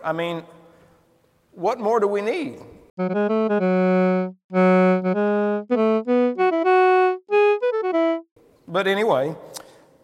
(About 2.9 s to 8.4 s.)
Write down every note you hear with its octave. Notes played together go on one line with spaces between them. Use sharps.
F#3
F#3
G#3
A3
G#3
F#3
F#3
F#3
G#3
B3
A3
B3
F#4
E4
F#4
G#4
B4
A4
F#4
E4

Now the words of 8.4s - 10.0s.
But anyway,